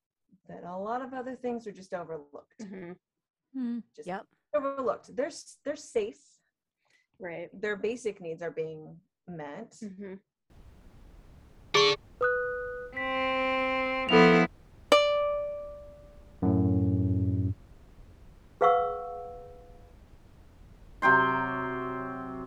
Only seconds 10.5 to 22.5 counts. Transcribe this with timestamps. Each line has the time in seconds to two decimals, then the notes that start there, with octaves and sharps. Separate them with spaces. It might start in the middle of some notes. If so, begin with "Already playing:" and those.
11.75 G#4 A4 D5 C#6
12.21 B4 D#6 F#6
12.97 C4 B6
14.09 F3 B3 E4 A4 F7
14.92 D5
16.42 F#2 A2
18.61 G#4 B4 F5 F#5 C#6 E6
21.02 C3 F#3 G5 C6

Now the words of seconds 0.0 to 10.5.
that a lot of other things are just overlooked. Mhm. Hmm. Just Yep. overlooked. They're they're safe. Right. Their basic needs are being met, hmm